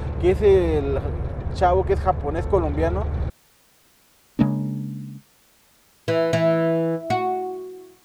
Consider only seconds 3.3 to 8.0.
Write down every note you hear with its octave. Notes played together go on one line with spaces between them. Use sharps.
C#3 G#3 A#3 D4
E3
E3
F#4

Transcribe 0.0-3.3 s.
que es el chavo que es japonés colombiano.